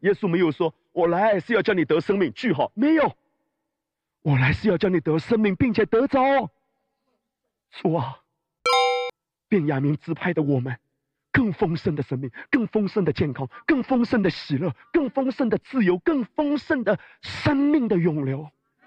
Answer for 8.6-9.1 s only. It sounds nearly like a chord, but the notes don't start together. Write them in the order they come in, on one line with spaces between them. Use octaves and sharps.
B4 C6 G5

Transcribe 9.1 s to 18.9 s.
便雅明自拍的我们，更丰盛的生命，更丰盛的健康，更丰盛的喜乐，更丰盛的自由，更丰盛的生命的涌流。